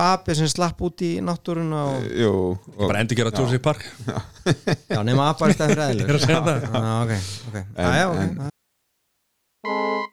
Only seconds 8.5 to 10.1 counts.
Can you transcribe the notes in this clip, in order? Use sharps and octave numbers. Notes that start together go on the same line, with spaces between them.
G#3 C4 A4 B5 C6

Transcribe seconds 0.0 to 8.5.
api sem slapp út í náttúruna og Jú, og, bara endur gera Jurassic Park. Já, nema apa er stæður Ég er að segja það. Já, ok, ok, það